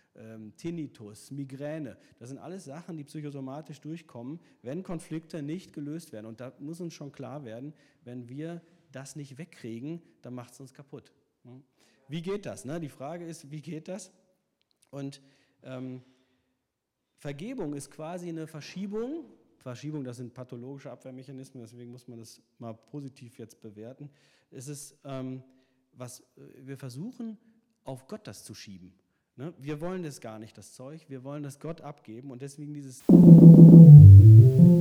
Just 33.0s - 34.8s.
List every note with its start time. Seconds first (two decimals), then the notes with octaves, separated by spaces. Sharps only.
33.09 F3
33.23 E3
33.38 E3
33.54 E3
33.68 E3
33.84 D3
33.98 G2
34.19 A2
34.38 C3
34.59 F3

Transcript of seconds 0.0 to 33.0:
ähm, Tinnitus, Migräne. Das sind alles Sachen, die psychosomatisch durchkommen, wenn Konflikte nicht gelöst werden. Und da muss uns schon klar werden, wenn wir das nicht wegkriegen, dann macht es uns kaputt. Hm? Wie geht das? Ne? Die Frage ist, wie geht das? Und ähm, Vergebung ist quasi eine Verschiebung. Verschiebung, das sind pathologische Abwehrmechanismen, deswegen muss man das mal positiv jetzt bewerten. Es ist, ähm, was äh, wir versuchen, auf Gott das zu schieben. Ne? Wir wollen das gar nicht, das Zeug, wir wollen das Gott abgeben und deswegen dieses,